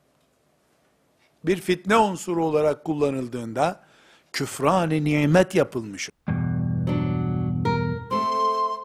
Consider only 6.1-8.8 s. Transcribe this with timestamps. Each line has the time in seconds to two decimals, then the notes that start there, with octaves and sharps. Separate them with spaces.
6.28 E2 G2 B2
6.87 F#3 D4
7.65 A#4
8.11 A3 C4 C6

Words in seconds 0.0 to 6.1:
Bir fitne unsuru olarak kullanıldığında küfran-ı nimet yapılmış